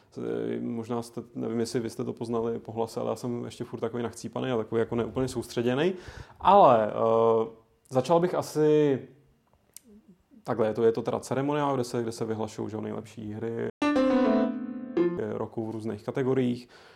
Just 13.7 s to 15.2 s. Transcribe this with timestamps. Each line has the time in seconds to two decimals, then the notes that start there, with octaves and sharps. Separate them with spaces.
13.82 D4
13.96 C4
14.10 B3
14.24 A3
14.97 F3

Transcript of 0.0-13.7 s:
eh, možná jste, nevím, jestli vy jste to poznali po hlase, ale já jsem ještě furt takový nachcípaný a takový jako neúplně soustředěný. Ale uh, začal bych asi takhle, je to, je to teda ceremoniál, kde se, kde se vyhlašují že, nejlepší hry